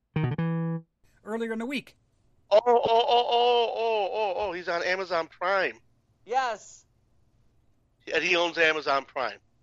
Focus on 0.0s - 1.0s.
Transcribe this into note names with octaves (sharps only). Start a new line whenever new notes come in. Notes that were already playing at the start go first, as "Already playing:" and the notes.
D#3
B2
D3
E3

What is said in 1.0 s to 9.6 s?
earlier in the week. Oh, oh, oh, oh, oh, oh, oh! He's on Amazon Prime. Yes, And he owns Amazon Prime.